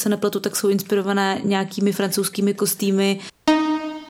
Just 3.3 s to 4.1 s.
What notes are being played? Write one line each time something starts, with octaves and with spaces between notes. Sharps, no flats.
D#4